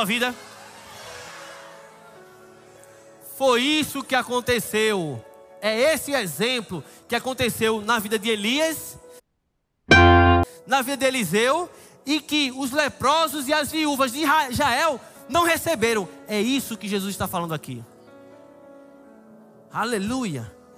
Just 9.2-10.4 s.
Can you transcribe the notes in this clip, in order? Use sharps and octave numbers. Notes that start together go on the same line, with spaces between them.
F2 F4 G5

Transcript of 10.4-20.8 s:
na vida de Eliseu, e que os leprosos e as viúvas de Israel não receberam. É isso que Jesus está falando aqui. Aleluia.